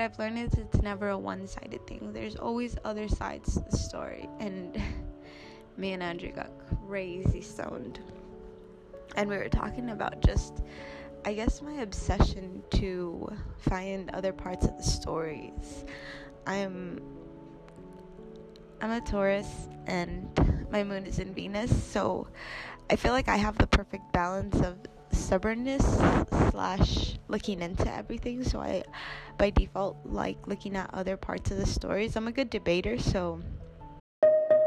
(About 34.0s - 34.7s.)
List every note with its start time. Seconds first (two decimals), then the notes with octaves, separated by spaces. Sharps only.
34.23 D#5
34.51 D#5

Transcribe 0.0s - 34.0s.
I've learned is it's never a one-sided thing. There's always other sides to the story and me and Andrew got crazy stoned. And we were talking about just I guess my obsession to find other parts of the stories. I'm I'm a Taurus and my moon is in Venus, so I feel like I have the perfect balance of stubbornness slash looking into everything. So I, by default, like looking at other parts of the stories. I'm a good debater, so